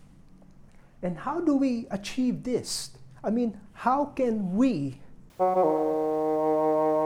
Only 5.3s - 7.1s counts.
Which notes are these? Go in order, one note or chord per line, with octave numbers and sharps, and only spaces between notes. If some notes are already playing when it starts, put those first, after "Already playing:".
F#3
F#3
D#3